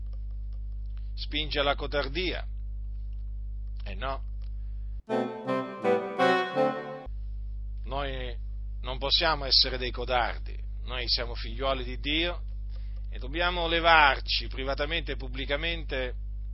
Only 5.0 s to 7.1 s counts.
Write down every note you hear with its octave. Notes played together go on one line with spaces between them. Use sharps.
B2 A3 C4
C3 G3 C4
A2 G3 B3
C3 F#3 C4 F#4
D3 A3 C4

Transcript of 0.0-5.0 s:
spinge alla codardia. E no,